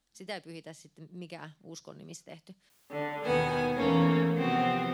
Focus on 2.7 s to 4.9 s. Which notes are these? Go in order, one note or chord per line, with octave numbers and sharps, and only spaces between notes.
D3
D#2 B2 D#3 B3 G#5
E2 E3 A3 A#3 C#4
C3 F3 B3 C4 F#4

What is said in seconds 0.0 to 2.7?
Sitä ei pyhitä sitten mikä uskon nimissä tehty